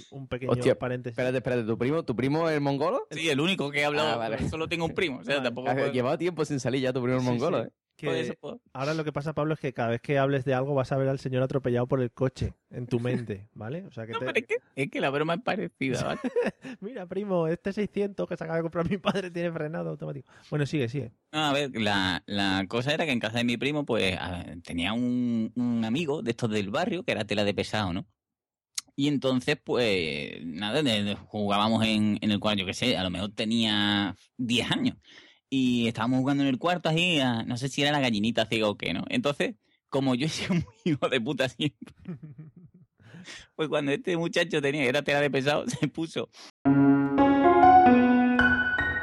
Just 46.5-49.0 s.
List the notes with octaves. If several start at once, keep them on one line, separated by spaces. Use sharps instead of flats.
C#3
C#4
F4
F#5
B3
F#6
A#6